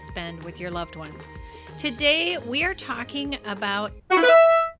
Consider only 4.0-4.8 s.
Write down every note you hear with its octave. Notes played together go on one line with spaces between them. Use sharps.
F#4
E4
B4
E5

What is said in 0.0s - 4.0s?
spend with your loved ones. Today, we are talking about